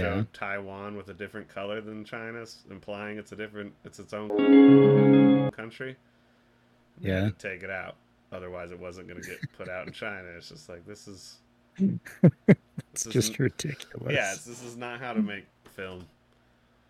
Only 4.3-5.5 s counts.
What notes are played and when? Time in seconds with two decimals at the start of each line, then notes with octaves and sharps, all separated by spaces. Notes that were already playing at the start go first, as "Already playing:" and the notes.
Already playing: G#2
4.39 C#4
4.53 G#4
4.68 C#3
4.84 G#3
4.98 C#4
5.13 G#4
5.28 C#3